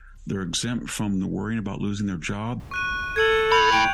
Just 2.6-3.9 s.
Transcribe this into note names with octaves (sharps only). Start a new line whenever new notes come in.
C#6 F#6 D#7
A4 G#6 C#7 F#7
A2 B5 G6 F7
G5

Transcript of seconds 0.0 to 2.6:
They're exempt from the worrying about losing their job.